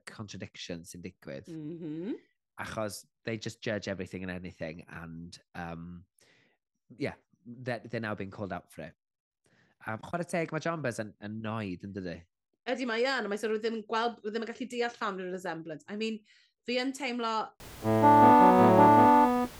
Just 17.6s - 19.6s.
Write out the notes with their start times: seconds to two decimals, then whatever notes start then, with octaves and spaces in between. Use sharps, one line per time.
17.83 A2
18.02 D4
18.21 B3
18.40 F#3
18.58 A2
18.77 D4
18.97 B3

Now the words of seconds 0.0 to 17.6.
contradiction sy'n digwydd. Mm -hmm. Achos they just judge everything and anything, and um, yeah, they're, they're now being called out for it. A chwarae teg, mae John Bez yn annoyed yn dydy. Ydy mae yn, mae sôn ddim yn gweld, ddim yn gallu deall llawn resemblance. I mean, fi yn teimlo